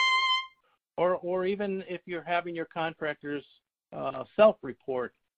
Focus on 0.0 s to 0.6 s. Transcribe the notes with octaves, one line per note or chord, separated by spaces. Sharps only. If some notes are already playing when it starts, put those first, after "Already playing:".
Already playing: C6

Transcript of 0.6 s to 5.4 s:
or even if you're having your contractors uh, self-report